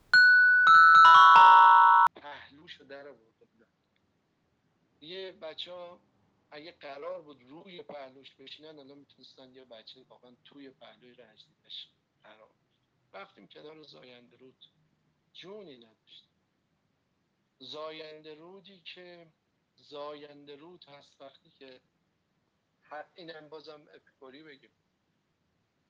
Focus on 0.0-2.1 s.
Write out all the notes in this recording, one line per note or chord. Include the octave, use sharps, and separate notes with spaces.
F#6
E6
F#6
E6
B5
C#6
A#5